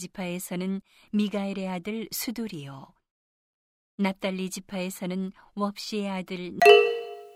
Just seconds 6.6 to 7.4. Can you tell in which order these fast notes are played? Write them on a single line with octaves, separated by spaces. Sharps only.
F5 G#4 A#4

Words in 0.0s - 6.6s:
지파에서는 미가엘의 아들 수돌이요, 납달리 지파에서는 웁시의 아들